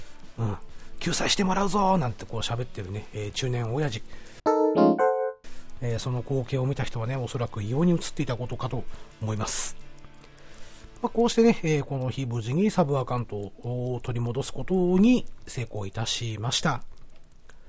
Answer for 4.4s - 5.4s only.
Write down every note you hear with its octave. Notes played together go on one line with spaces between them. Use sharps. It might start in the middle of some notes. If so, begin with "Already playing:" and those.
D#4 A4 A#4
F3 G#3 A3 C#4 D#4 F4
A4 C5 F#5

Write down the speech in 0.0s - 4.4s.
うん、救済してもらうぞなんてこう喋ってるね、えー、中年親父。